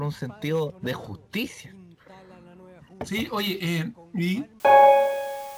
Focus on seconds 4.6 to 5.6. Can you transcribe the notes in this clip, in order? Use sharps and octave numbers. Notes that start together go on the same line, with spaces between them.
C#5 G#5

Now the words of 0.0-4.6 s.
un sentido de justicia. Sí, oye, eh, y,